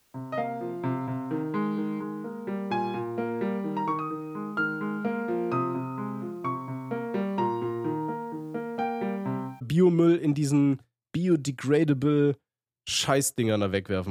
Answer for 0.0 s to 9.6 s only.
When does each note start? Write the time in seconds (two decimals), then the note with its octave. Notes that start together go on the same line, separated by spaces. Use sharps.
0.14 C3
0.32 D#5
0.37 A#3 F5
0.61 F3
0.83 C3
1.08 C3
1.31 D#3
1.54 G#3
1.77 D#3
2.00 G#3
2.24 A#3
2.47 G3
2.70 A#2 G#5
2.94 A#2
3.18 A#3
3.41 G3
3.64 D#3
3.77 A#5
3.87 D#3 C#6
3.99 D#6
4.10 D#3
4.35 G#3
4.57 D#3 F6
4.81 G#3
5.05 A#3
5.28 F3
5.52 C3 D#6
5.75 C3
5.98 G#3
6.22 F3
6.44 C3 C#6
6.68 C3
6.91 A#3
7.14 G3
7.38 A#2 A#5
7.62 A#2
7.84 D#3
8.08 A#3
8.32 D#3
8.54 A#3
8.78 A#3 G5
9.01 G3
9.25 C3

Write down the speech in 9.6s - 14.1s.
Biomüll in diesen biodegradable Scheißdingern da wegwerfen.